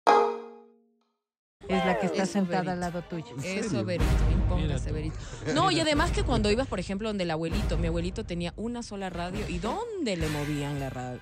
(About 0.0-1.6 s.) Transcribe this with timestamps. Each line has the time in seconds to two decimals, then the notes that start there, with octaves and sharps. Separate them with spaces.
0.07 A#3 G#4